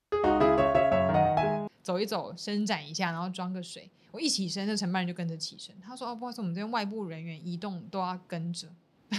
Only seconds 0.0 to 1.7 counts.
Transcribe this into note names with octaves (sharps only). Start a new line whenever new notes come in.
G#4
C#2 D#4 F#4
C#3 E4 G#4
C#3 C#5 E5
C#3 C#5 E5
F#2 C#5 E5
D#3
D#5 F#5
D#3
E5 G#5
G#3